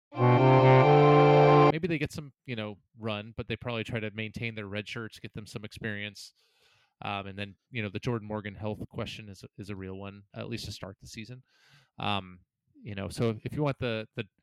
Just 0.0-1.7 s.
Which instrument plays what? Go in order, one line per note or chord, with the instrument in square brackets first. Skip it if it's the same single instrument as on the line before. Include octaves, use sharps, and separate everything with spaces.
[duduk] B2 [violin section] D4 F4 C5 G5
[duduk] C3
C3
D3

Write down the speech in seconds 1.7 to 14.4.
Maybe they get some, you know, run, but they probably try to maintain their red shirts, get them some experience. Um, and then, you know, the Jordan Morgan health question is is a real one, at least to start the season. Um, you know, so if you want the the